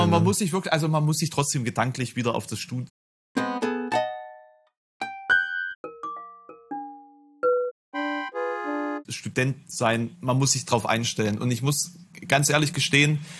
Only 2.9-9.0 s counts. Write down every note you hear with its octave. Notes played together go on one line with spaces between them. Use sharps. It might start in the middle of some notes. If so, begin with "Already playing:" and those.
G#3 B3 C4
B3 G#4 A4
D#5 F#5 A5
G5
F#6 G6
A#4
D6
F5
A#4
D4
B4
D4 G5 B5 C6
F4 G#4 B4
D4